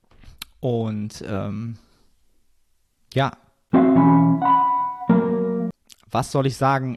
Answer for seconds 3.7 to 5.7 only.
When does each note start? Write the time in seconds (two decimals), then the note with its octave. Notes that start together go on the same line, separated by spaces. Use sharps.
3.74 C4 F#4 E5 F5
3.94 B1 E3 C#4 C5 B5
4.42 F#5 B5
5.09 F#3 A#3 A#4 F5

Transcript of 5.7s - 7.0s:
was soll ich sagen?